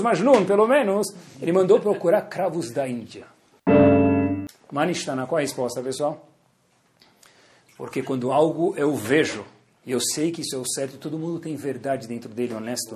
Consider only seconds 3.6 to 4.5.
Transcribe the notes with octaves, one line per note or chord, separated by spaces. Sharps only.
G2 C#3 G3 A3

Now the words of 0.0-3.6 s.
Majnun, pelo menos, ele mandou procurar cravos da Índia.